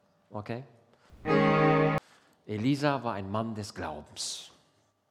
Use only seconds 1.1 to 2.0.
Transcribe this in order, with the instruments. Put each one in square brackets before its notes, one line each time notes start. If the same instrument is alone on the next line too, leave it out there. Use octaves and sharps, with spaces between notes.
[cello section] D#3 G#3 C#4 G#4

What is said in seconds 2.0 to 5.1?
Elisa war ein Mann des Glaubens.